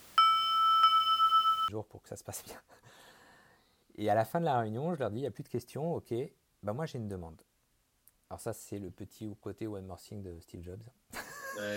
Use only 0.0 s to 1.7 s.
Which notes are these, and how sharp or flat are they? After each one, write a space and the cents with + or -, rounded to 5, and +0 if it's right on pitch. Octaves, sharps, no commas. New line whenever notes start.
E6 +0
E6 -10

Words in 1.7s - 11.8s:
jours pour que ça se passe bien. Et à la fin de la réunion, je leur dis, il n'y a plus de questions, ok, bah moi j'ai une demande. Alors ça c'est le petit côté one more thing de Steve Jobs.